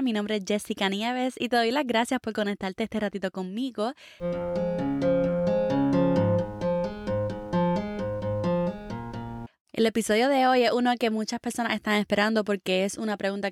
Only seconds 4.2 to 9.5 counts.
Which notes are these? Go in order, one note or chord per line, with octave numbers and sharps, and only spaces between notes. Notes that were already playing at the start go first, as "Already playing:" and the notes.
Already playing: F3
F2
G#3
C#3
F3
F2
G#3
C#3
F3
G#2
G#2
F3
G#3
G#2
G#2
F3
G#3
G#2
G#2
F3
G#3
A#2
A#2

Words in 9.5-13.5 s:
El episodio de hoy es uno que muchas personas están esperando porque es una pregunta